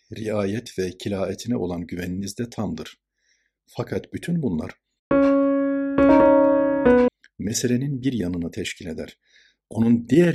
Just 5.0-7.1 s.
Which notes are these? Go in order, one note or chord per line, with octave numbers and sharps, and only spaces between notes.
C#4
C#4
D#4
C#4
B3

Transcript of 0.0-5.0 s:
riayet ve kilaetine olan güveniniz de tamdır. Fakat bütün bunlar